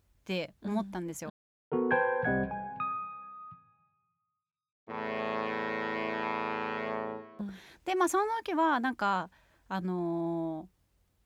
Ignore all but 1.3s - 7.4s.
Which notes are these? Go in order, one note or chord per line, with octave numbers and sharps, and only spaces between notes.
B3 F#4 A4 A#4
B4 C5 G5 A5 G6 G#6
C2 G3 C4 D#5 F#5 G#6
G#5
D#6
E2 A2